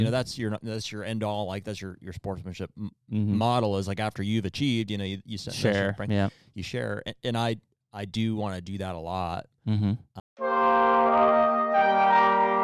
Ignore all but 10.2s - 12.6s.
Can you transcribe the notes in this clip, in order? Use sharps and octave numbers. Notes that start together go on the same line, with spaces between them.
A#3 G4 C5
D#5
G3 A#3 G4 G5
A#5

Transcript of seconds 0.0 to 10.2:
know that's your that's your end all like that's your your sportsmanship Mm-hmm. model is like after you've achieved you know you, you Share. Yeah. you share and, and i i do want to do that a lot Mm-hmm.